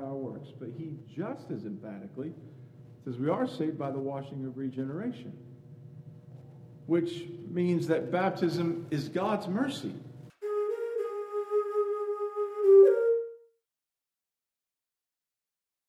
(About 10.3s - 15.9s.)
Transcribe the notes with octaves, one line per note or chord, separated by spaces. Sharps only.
G#4
A#4
G#4
G4
C#5
A#4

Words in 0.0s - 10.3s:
our works, but he just as emphatically says we are saved by the washing of regeneration, which means that baptism is God's mercy.